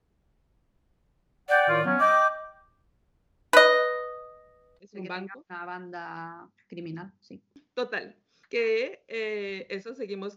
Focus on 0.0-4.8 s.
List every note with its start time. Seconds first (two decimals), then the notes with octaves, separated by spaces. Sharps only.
1.49 D5 F#5 G5
1.68 A2 D#3 F4
1.85 F#3 B3 C#4
2.00 D#5 G5 D6
3.53 B4 D#5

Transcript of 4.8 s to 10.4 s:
es ser un que tenga banco. una banda criminal, sí. Total, que eh, eso seguimos